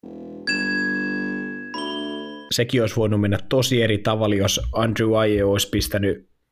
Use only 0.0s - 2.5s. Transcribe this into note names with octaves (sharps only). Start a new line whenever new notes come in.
E1
G1 G#6 E7
D2 B5 G7